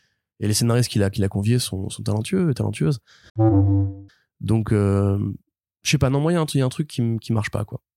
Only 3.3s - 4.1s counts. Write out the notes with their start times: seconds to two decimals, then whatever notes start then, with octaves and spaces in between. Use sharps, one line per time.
3.38 A2
3.50 G2
3.62 G2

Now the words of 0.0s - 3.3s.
Et les scénaristes qu'il a, qu'il a conviés sont, sont talentueux, talentueuses.